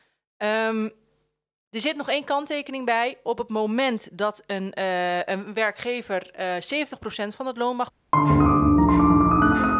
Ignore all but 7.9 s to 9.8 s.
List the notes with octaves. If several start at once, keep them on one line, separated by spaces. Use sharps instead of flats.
D3 C6
D2
D#6
D2 D6
D2
A#1 A#5
C6
D#4
D6
A#1 D6
D6
D#4
D#6
A3 F#6
D#6
C4
D#6